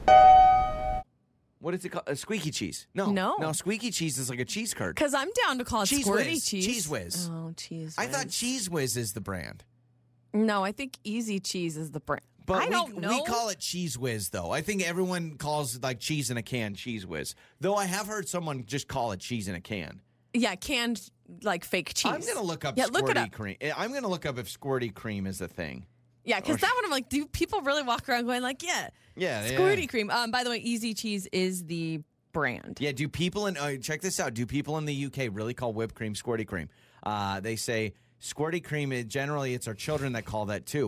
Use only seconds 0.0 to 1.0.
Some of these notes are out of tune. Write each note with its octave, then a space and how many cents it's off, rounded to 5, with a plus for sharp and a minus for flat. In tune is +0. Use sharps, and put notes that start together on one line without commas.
D#5 +0 F#5 +20